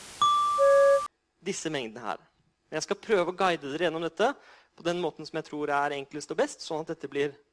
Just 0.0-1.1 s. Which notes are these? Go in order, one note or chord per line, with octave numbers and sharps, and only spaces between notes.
D6
C#5